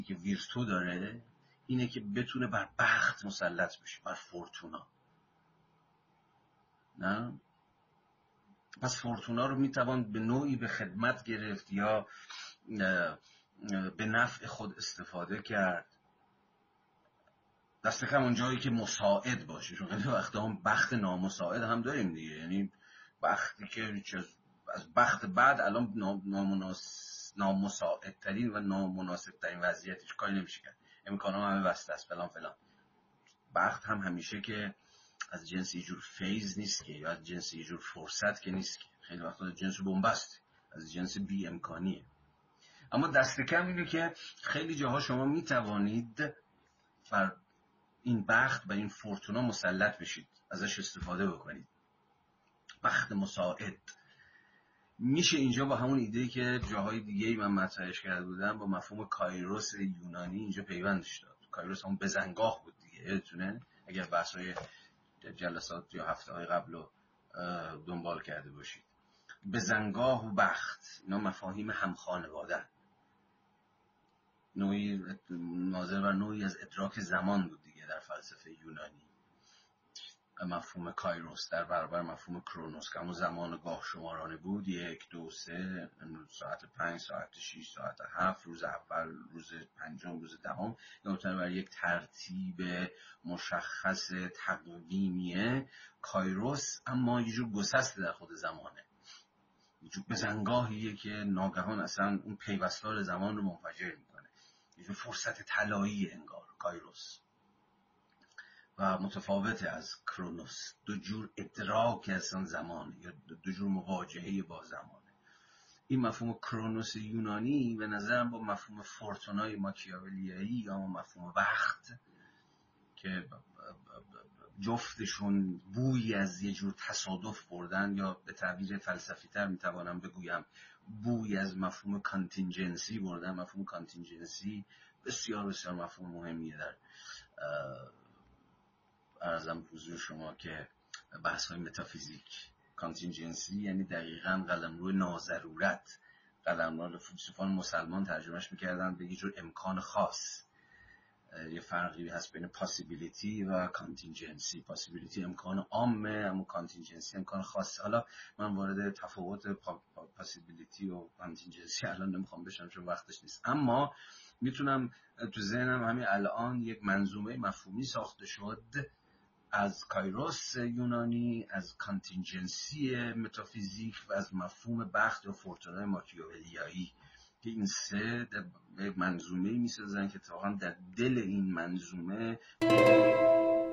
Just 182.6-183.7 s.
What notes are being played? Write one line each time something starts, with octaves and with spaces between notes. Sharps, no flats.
E4
C4
C5
E4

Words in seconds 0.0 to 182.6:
که ویرتو داره اینه که بتونه بر بخت مسلط بشه بر فورتونا. نه؟ پس فورتونا رو می‌توان به نوعی به خدمت گرفت یا به نفع خود استفاده کرد. دست کم اون جایی که مساعد باشه. چون خیلی وقتا هم بخت نامساعد هم داریم دیگه. یعنی بختی که از بخت بعد الان نامساعد ترین و نامناسب ترین وضعیتش کاری نمیشه کرد. امکان هم همه بسته است فلان فلان. بخت هم همیشه که از جنس جور فیض نیست که یا از جنس جور فرصت که نیست که. خیلی وقتا از جنس بنبست از جنس بی امکانیه اما دست کم اینه که خیلی جاها شما می توانید بر این بخت و این فورتونا مسلط بشید ازش استفاده بکنید. بخت مساعد. میشه اینجا با همون ایده که جاهای دیگه ای من مطرحش کرده بودم با مفهوم کایروس یونانی اینجا پیوندش داد. کایروس همون بزنگاه بود دیگه یادتونه؟ اگر بحثای جلسات یا هفته های قبل رو دنبال کرده باشید. بزنگاه و بخت اینا مفاهیم همخانواده. نوعی ناظر بر نوعی از ادراک زمان بود. دیگه در فلسفه یونانی. مفهوم کایروس در برابر مفهوم کرونوس. که همون زمان گاه شمارانه بود یک دو سه ساعت پنج ساعت شیش ساعت هفت روز اول روز پنجم روز دهم. یا بر یک ترتیب مشخص تقویمیه کایروس اما یه جور گسست در خود زمانه. یه جور بزنگاهیه که ناگهان اصلا اون پیوستار زمان رو منفجر می‌کنه. یه جور فرصت طلایی انگار کایروس. و متفاوت از کرونوس. دو جور ادراک اصلا زمانه یا دو جور مواجهه با زمانه. این مفهوم کرونوس یونانی به نظرم با مفهوم فورتونای ماکیاولیایی یا مفهوم وقت که جفتشون بویی از یه جور تصادف بردن یا به تعبیر فلسفی تر می‌توانم بگویم بویی از مفهوم contingency بردن. مفهوم contingency بسیار بسیار مفهوم مهمیه در عرضم حضور شما که بحث های متافیزیک contingency یعنی دقیقا قلمروی ناضرورت قلمروی فیلسوفان مسلمان ترجمهش می‌کردن به یه جور امکان خاص. یه فرقی هست بین possibility و contingency possibility امکان عامه اما contingency امکان خاص حالا من وارد تفاوت possibility و contingency الان نمی‌خوام بشم چون وقتش نیست. اما می‌تونم تو ذهنم همین الان یک منظومه مفهومی ساخته شد از کایروس یونانی از contingency متافیزیک و از مفهوم بخت و فورتونای ماکیاولیایی که این سه یک منظومه می‌سازن که اتفاقا در دل این منظومه